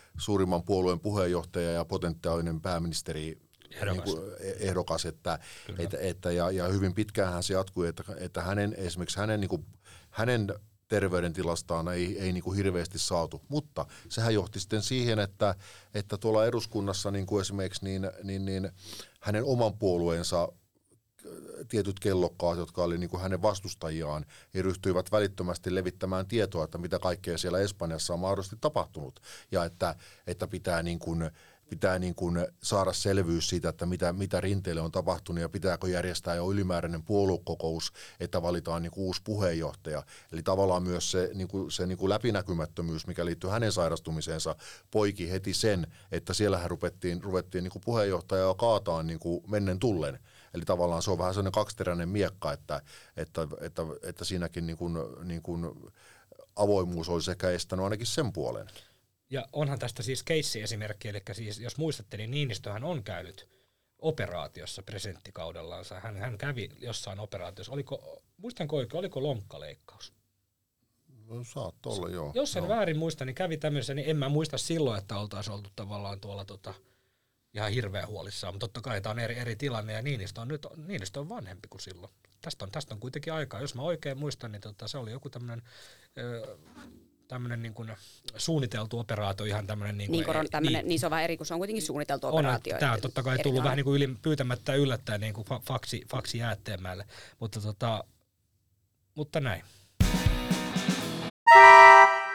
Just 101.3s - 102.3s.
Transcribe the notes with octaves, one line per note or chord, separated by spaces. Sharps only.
G4 E5 G5 A#5 B5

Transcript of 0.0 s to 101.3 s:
suurimman puolueen puheenjohtaja ja potentiaalinen pääministeri ehdokas, niin kuin ehdokas että, että, että, ja, ja hyvin pitkään se jatkui, että, että hänen, esimerkiksi hänen, niin kuin, hänen terveydentilastaan ei, ei niin kuin hirveästi saatu, mutta sehän johti sitten siihen, että, että tuolla eduskunnassa niin kuin esimerkiksi niin, niin, niin hänen oman puolueensa tietyt kellokkaat, jotka oli niin kuin hänen vastustajiaan, ja ryhtyivät välittömästi levittämään tietoa, että mitä kaikkea siellä Espanjassa on mahdollisesti tapahtunut, ja että, että pitää niin kuin pitää niin kuin saada selvyys siitä, että mitä, mitä rinteelle on tapahtunut ja pitääkö järjestää jo ylimääräinen puoluekokous, että valitaan niin kuin uusi puheenjohtaja. Eli tavallaan myös se, niin kuin, se niin kuin läpinäkymättömyys, mikä liittyy hänen sairastumiseensa, poiki heti sen, että siellähän rupettiin, ruvettiin niin kuin puheenjohtajaa kaataan niin kuin mennen tullen. Eli tavallaan se on vähän sellainen kaksiteräinen miekka, että, että, että, että siinäkin niin kuin, niin kuin avoimuus olisi ehkä estänyt ainakin sen puolen. Ja onhan tästä siis keissi-esimerkki, eli siis jos muistatte, niin Niinistöhän on käynyt operaatiossa presidenttikaudellaansa. Hän, hän kävi jossain operaatiossa. Oliko, muistanko oikein, oliko lonkkaleikkaus? No, saat olla, joo. Jos en joo. väärin muista, niin kävi tämmöisen, niin en mä muista silloin, että oltaisiin oltu tavallaan tuolla tota, ihan hirveän huolissaan, mutta totta kai tämä on eri, eri tilanne ja Niinistö on nyt Niinistö on vanhempi kuin silloin. Tästä on, tästä on kuitenkin aikaa. Jos mä oikein muistan, niin tota, se oli joku tämmöinen tämmöinen niin kuin suunniteltu operaatio, ihan tämmöinen... Niin, kuin, niin, koron, tämmöinen, niin, niin se on vähän eri, kun se on kuitenkin suunniteltu on, operaatio. Tämä on totta kai tullut tavalla. vähän niin kuin yli, pyytämättä yllättäen niin kuin faksi, faksi jäätteemälle, mutta, tota, mutta näin.